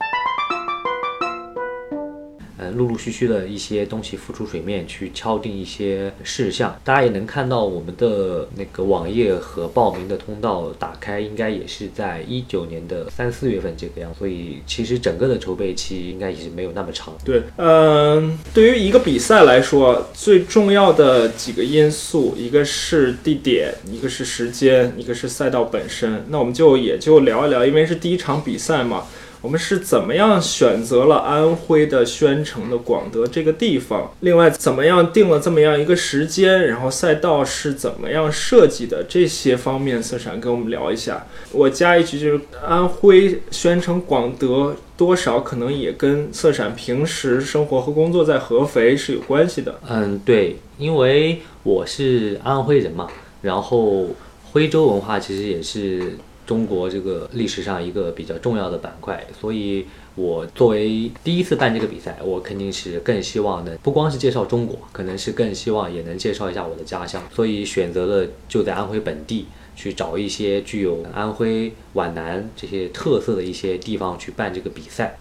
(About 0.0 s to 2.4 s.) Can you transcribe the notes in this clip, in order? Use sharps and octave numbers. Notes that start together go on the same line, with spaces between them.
A5
B5
C6
D6
F4 E6
D6
B4 C6
D6
F4 E6
B4
D4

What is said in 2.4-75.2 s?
呃，陆陆续续的一些东西浮出水面，去敲定一些事项。大家也能看到我们的那个网页和报名的通道打开，应该也是在一九年的三四月份这个样。所以其实整个的筹备期应该也是没有那么长。对，嗯，对于一个比赛来说，最重要的几个因素，一个是地点，一个是时间，一个是赛道本身。那我们就也就聊一聊，因为是第一场比赛嘛。我们是怎么样选择了安徽的宣城的广德这个地方？另外，怎么样定了这么样一个时间？然后赛道是怎么样设计的？这些方面，色闪跟我们聊一下。我加一句，就是安徽宣城广德，多少可能也跟色闪平时生活和工作在合肥是有关系的。嗯，对，因为我是安徽人嘛，然后徽州文化其实也是。中国这个历史上一个比较重要的板块，所以我作为第一次办这个比赛，我肯定是更希望的，不光是介绍中国，可能是更希望也能介绍一下我的家乡，所以选择了就在安徽本地去找一些具有安徽皖南这些特色的一些地方去办这个比赛。